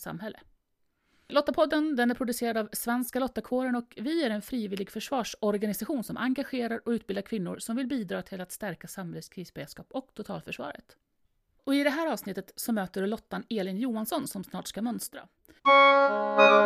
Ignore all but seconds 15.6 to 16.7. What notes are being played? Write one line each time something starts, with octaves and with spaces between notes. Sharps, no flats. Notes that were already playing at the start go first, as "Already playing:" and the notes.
C#4 C#6
G#3
D#6
G#3 D6